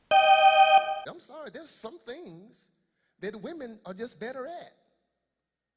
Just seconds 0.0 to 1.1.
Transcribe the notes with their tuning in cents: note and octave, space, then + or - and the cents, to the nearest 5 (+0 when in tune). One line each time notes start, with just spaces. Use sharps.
D#5 +0 G5 -15